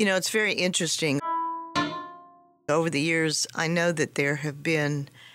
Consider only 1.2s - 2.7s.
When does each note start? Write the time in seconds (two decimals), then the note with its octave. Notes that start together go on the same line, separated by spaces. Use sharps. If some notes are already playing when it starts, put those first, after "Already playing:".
Already playing: E4
1.75 F4